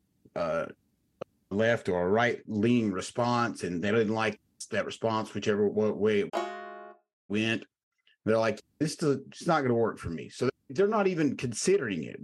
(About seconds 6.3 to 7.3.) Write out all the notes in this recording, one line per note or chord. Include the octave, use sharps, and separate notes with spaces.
G#3 F4 F#4